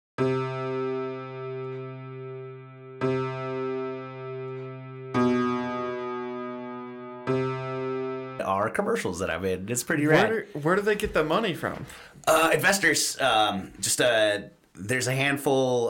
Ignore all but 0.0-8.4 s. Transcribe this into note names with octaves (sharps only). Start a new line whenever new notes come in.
C3
C3
B2
C3